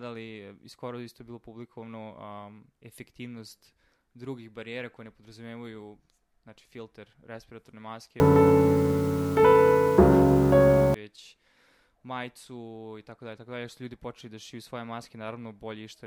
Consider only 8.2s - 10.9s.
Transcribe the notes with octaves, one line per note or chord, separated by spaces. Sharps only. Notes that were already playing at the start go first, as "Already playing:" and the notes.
Already playing: F#2 D3 G#3 A4 B4
A4
A4
B4
C#2 C#3 F#3
C#5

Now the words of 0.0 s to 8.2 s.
ali skoro isto je bilo publikovano um, efektivnost drugih barijera koje ne podrazumevaju znači filter respiratorne maske,